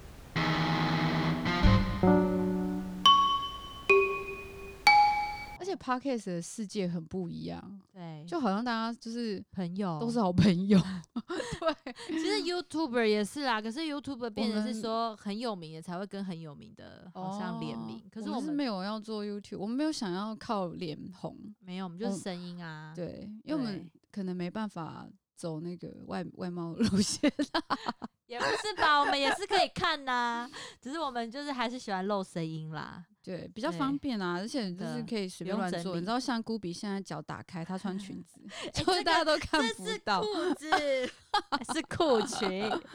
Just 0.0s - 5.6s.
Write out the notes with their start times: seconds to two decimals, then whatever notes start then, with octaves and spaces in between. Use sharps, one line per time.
0.36 E2 D#3
1.47 F3
1.63 G#2 G3 D4 C5
2.03 F#3 D4
3.06 C#6
3.90 G4
4.87 G#5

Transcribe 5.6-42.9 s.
而且 podcast 的世界很不一样，对，就好像大家就是朋友都是好朋友。对，其实 YouTuber 也是啦，可是 YouTuber 变成是说很有名的才会跟很有名的好像联名，可是哦我是我们没有要做 YouTube，我们没有想要靠脸红。没有，我们就是声音啊。对，因为我们对可能没办法走那个外外貌路线啦。也不是吧，我们也是可以看呐、只是我们就是还是喜欢露声音啦。对，比较方便啊，而且就是可以随便乱做。你知道，像孤比现在脚打开，她穿裙子这所以大家都看不到，裤子，是裤裙，